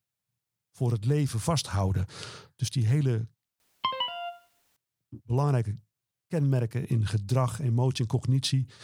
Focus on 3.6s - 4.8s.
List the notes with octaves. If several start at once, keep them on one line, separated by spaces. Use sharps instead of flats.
C6
C5
B5
F5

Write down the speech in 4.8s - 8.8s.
belangrijke kenmerken in gedrag, emotie en cognitie,